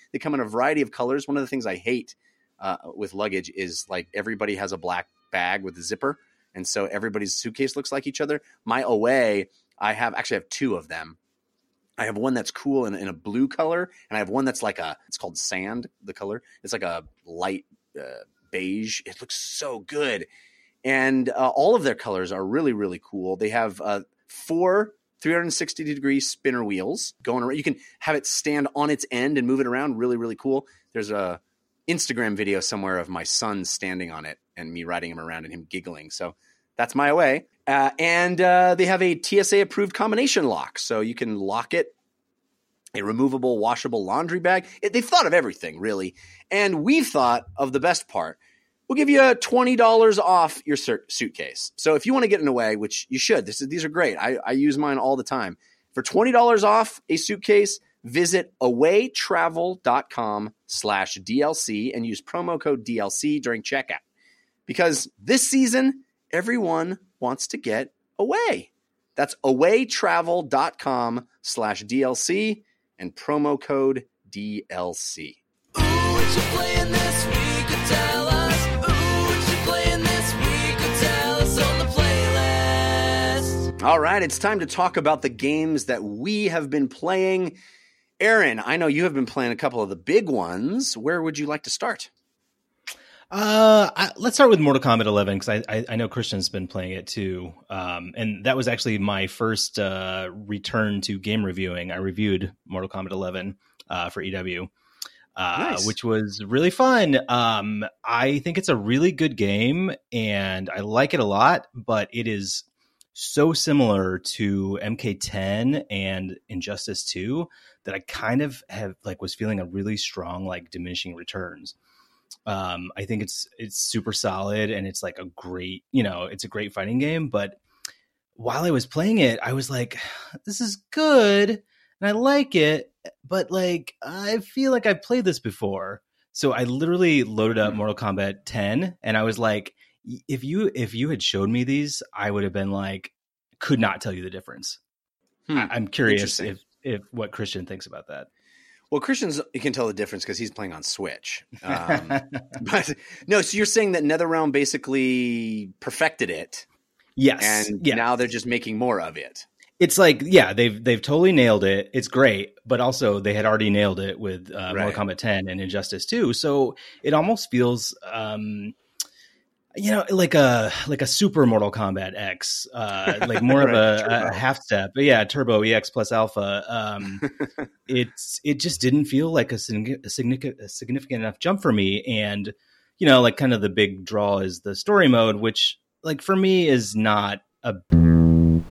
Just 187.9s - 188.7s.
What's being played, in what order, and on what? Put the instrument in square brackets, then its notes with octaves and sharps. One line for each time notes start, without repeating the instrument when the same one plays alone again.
[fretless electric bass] E2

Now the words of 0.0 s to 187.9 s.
They come in a variety of colors. One of the things I hate uh, with luggage is like everybody has a black bag with a zipper, and so everybody's suitcase looks like each other. My away, I have actually I have two of them. I have one that's cool in, in a blue color, and I have one that's like a. It's called sand. The color. It's like a light uh, beige. It looks so good, and uh, all of their colors are really really cool. They have uh, four 360 degree spinner wheels going around. You can have it stand on its end and move it around. Really, really cool. There's a Instagram video somewhere of my son standing on it and me riding him around and him giggling. So that's my away. Uh, and uh, they have a TSA approved combination lock. So you can lock it, a removable, washable laundry bag. It, they've thought of everything, really. And we've thought of the best part. We'll give you $20 off your suitcase. So if you want to get in an away, which you should, this is, these are great. I, I use mine all the time. For $20 off a suitcase, visit awaytravel.com slash DLC and use promo code DLC during checkout. Because this season, everyone wants to get away. That's awaytravel.com slash DLC and promo code DLC. Ooh, what you playing this week? Tell us. Ooh, what you playing this week? Tell us on the playlist. All right, it's time to talk about the games that we have been playing. Aaron, I know you have been playing a couple of the big ones. Where would you like to start? Uh, I, let's start with Mortal Kombat 11 because I, I I know Christian's been playing it too. Um, and that was actually my first uh return to game reviewing. I reviewed Mortal Kombat 11 uh for EW. Uh, Nice. which was really fun. Um, I think it's a really good game and I like it a lot, but it is so similar to MK10 and Injustice 2 that I kind of have like was feeling a really strong like diminishing returns. Um, I think it's it's super solid and it's like a great, you know, it's a great fighting game. But while I was playing it, I was like, this is good and I like it, but like I feel like I've played this before. So I literally loaded up Mortal Kombat 10 and I was like, if you if you had showed me these, I would have been like, could not tell you the difference. Hmm. I, I'm curious if if what Christian thinks about that. Well, Christian's you can tell the difference because he's playing on Switch. Um, but no, so you're saying that NetherRealm basically perfected it, yes, and yeah. now they're just making more of it. it's like yeah they've they've totally nailed it it's great but also they had already nailed it with uh, Right. Mortal Kombat 10 and Injustice 2 so it almost feels um you know like a like a super Mortal Kombat X uh like more Right, of a, a half step but yeah Turbo EX plus Alpha um it's it just didn't feel like a, a significant a significant enough jump for me and you know like kind of the big draw is the story mode which like for me is not a